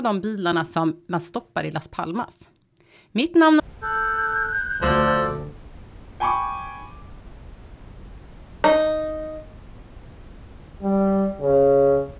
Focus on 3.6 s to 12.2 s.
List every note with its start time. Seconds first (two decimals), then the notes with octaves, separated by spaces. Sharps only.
3.82 A4 F#6 G6
4.82 D2 F3 A4 D5
6.20 G5 G#5 B5 C#6 D6
8.64 D#4
10.82 G3
11.41 C#3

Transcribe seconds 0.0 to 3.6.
de bilarna som man stoppar i Las Palmas. Mitt namn